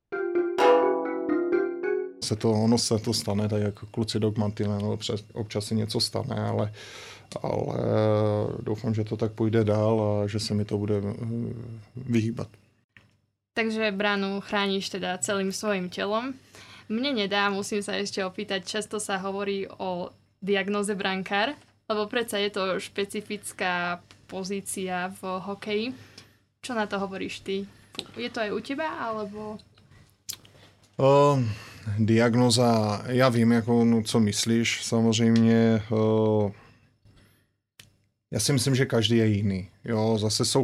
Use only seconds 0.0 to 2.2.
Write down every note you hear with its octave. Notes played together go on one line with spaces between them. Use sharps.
F4 G4
F4 G4
C#3 E3 G3 F#4 G#4
F#4 G#4
E4 F#4
D#4 F4
F4 G4
F#4 G#4